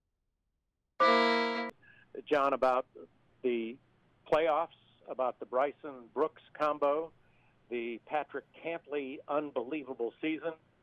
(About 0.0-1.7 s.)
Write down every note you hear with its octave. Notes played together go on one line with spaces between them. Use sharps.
A#3 E4 C5 D6